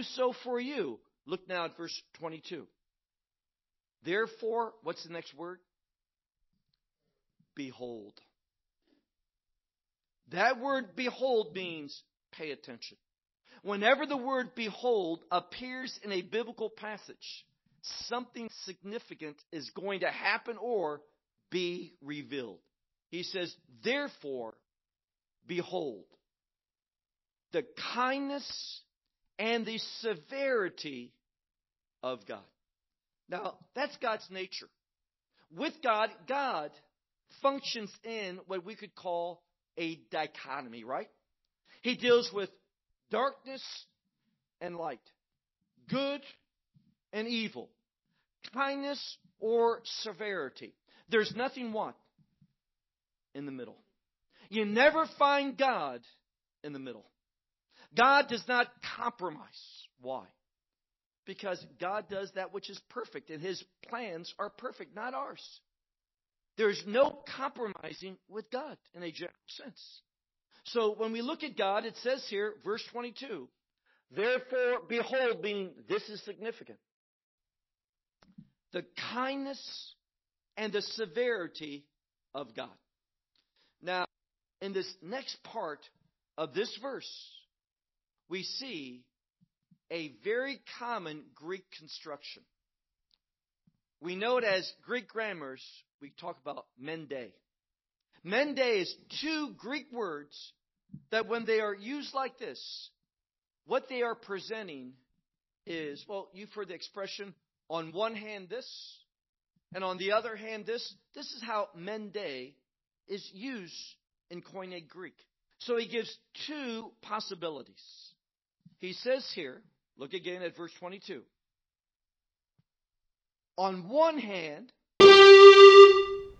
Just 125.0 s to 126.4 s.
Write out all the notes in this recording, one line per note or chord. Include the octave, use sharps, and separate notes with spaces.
G4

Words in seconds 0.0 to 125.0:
so for you. Look now at verse 22. Therefore, what's the next word? Behold. That word behold means pay attention. Whenever the word behold appears in a biblical passage, something significant is going to happen or be revealed. He says, therefore, behold, the kindness and the severity of God. Now, that's God's nature. With God, God functions in what we could call a dichotomy, right? He deals with darkness and light, good and evil, kindness or severity. There's nothing what? In the middle. You never find God in the middle. God does not compromise. Why? Because God does that which is perfect, and His plans are perfect, not ours. There's no compromising with God in a general sense. So when we look at God, it says here, verse 22, therefore, behold, being this is significant. The kindness and the severity of God. Now, in this next part of this verse, we see a very common Greek construction. We know it as Greek grammars, we talk about mende. Mende is two Greek words that when they are used like this, what they are presenting is, well, you've heard the expression, on one hand this, and on the other hand this. This is how mende is used in Koine Greek. So he gives two possibilities. He says here, look again at verse 22. On one hand,